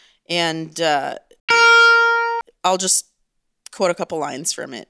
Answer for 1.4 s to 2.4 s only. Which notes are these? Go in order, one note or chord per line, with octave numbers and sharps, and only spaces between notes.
A#4